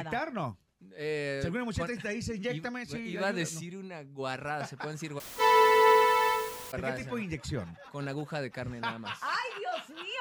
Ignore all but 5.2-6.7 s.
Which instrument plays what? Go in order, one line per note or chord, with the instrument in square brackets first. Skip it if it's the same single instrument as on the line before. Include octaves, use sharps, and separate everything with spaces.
[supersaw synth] A4 [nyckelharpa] B4 B5